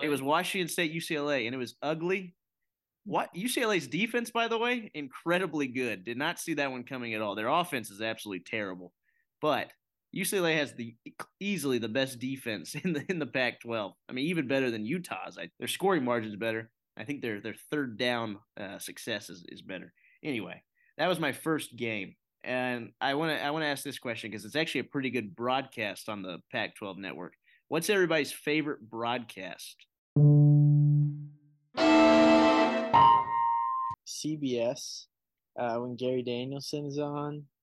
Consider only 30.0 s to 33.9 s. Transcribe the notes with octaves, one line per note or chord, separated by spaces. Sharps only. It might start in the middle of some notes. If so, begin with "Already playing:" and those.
D3
A#3 C4 D#4 F#4 A4 E5
A#5 C6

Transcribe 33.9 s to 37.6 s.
CBS uh, when Gary Danielson is on.